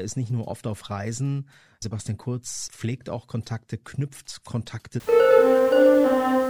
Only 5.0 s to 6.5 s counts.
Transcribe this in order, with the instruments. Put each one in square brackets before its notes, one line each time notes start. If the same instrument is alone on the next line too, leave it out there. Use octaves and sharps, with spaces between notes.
[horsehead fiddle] A4 [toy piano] A#4
[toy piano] C5
A#4
[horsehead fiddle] C4
[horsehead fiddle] D4 [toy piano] C5
[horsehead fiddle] C4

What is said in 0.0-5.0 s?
ist nicht nur oft auf Reisen. Sebastian Kurz pflegt auch Kontakte, knüpft Kontakte